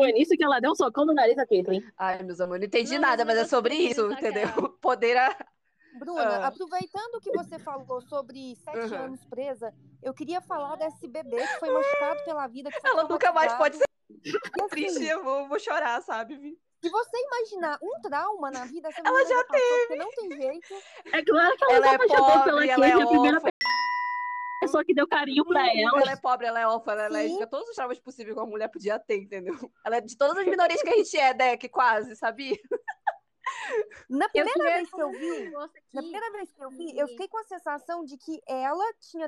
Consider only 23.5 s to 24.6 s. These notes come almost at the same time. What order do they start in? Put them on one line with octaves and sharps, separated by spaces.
B6 B5 A#6